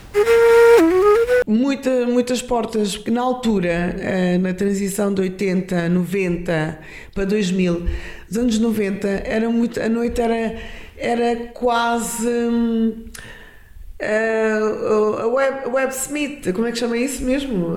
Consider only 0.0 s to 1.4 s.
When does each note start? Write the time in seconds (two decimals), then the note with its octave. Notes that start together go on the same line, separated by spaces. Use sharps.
0.15 G#4
0.26 A#4
0.79 E4
0.91 F#4
1.02 G#4
1.16 A#4
1.27 B4